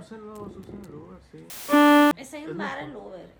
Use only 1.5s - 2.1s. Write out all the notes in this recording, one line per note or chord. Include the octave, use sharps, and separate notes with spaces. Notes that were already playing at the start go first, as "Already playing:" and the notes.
D4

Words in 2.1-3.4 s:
Es un Es bar el. Uber.